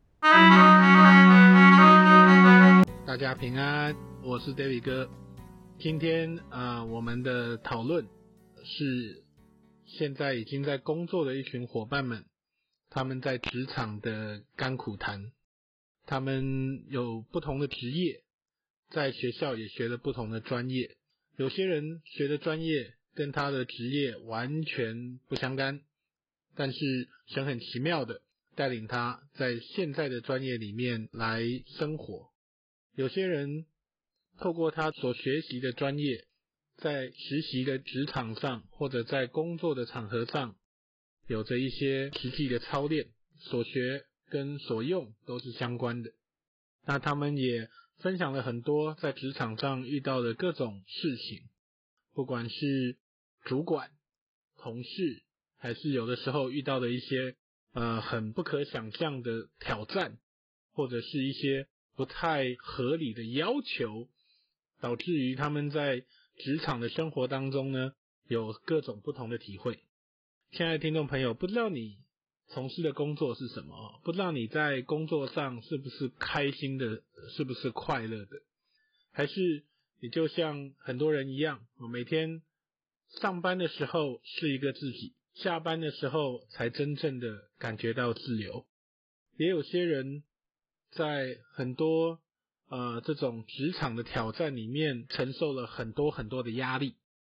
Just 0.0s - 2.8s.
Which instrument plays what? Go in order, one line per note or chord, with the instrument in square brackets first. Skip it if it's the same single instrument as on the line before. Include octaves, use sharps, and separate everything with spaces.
[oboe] D#4
[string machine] F#3 [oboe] E4
[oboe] C#4
D#4
C#4
D#4
C#4
B3
C#4
C#4
D#4
D#4
C#4
B3
C#4